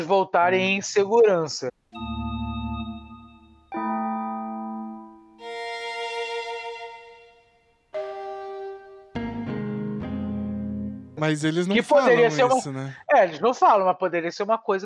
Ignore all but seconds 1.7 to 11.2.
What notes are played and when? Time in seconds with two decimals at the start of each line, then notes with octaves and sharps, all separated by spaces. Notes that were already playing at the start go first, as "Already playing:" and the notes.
1.94 D2 A2 A#3 A5 D#6
3.72 A3 E4 G5
5.41 A#4 F5
7.94 G4 D#5
9.15 G#1 A#3
9.46 C3 D#3 G3 G#3
10.00 F2 B2 G#3 C4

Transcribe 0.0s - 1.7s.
voltarem em segurança.